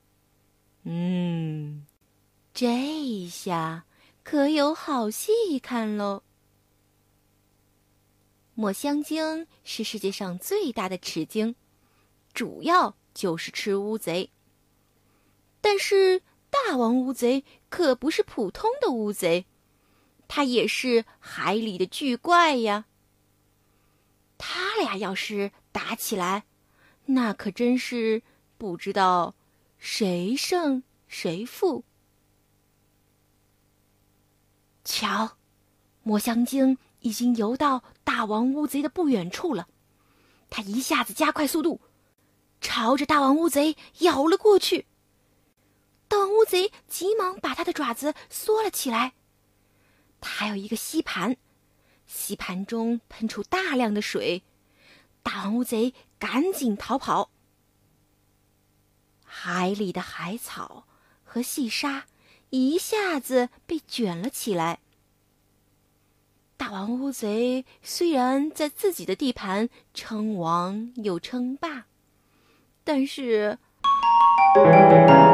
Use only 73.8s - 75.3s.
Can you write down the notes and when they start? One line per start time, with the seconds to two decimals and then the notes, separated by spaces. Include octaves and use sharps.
73.84 C#6
74.03 A#5
74.21 C#6
74.38 G5
74.55 G#3 C#5
74.65 E3
74.73 G3 G5
74.90 E3 C#5
75.08 C#3 A#5